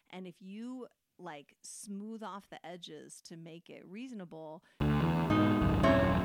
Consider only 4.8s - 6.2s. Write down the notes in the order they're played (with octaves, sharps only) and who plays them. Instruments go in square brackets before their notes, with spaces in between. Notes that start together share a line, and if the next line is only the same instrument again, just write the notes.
[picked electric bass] D2
E2
[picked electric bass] G#2 B2 [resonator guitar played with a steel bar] D#4
[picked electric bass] G#1 C#2 F#2
[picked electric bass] D#1 F#2 [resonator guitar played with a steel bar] C4 E4 C#5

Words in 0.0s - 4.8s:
And if you like smooth off the edges to make it reasonable,